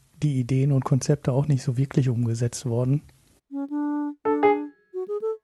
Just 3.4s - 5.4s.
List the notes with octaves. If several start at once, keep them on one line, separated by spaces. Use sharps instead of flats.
C#4
D4
D4 A4
G#4
F#4
G#4
A4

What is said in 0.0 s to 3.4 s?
die Ideen und Konzepte auch nicht so wirklich umgesetzt worden.